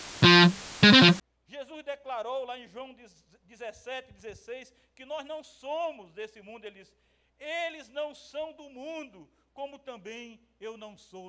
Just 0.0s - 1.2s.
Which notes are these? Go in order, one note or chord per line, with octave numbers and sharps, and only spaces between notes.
F3
G#3
C4
F3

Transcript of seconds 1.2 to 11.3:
Jesus declarou lá em João 17, 16, que nós não somos desse mundo. Ele disse: Eles não são do mundo, como também eu não sou.